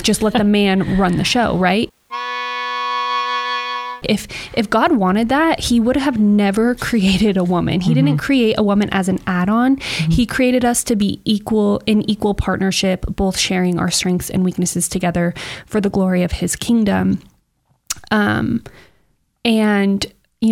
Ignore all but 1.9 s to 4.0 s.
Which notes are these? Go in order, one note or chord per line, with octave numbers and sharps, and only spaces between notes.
B3 C#6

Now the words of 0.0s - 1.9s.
just let the man run the show right